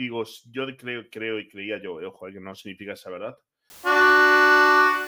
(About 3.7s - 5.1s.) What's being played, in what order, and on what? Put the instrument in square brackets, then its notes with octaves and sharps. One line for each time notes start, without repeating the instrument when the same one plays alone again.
[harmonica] D4 F#4